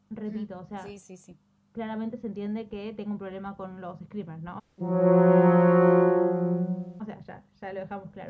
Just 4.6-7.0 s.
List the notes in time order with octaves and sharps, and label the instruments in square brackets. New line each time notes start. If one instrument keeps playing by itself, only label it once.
[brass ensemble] F3 F#3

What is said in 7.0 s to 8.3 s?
O sea, ya, ya lo dejamos claro.